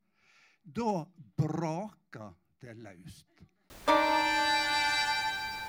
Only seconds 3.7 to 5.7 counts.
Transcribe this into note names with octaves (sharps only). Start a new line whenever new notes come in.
D3 D4 D#4 D5 G5 A5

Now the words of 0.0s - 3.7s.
Da braka det løst.